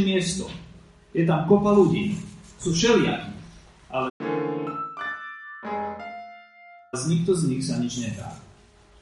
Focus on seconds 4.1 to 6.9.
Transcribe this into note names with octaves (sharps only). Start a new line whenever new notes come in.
D3 E3 F3 A3 A#3 C#4
E6
D6 F#6 A6
F1 G#3 G#4
F5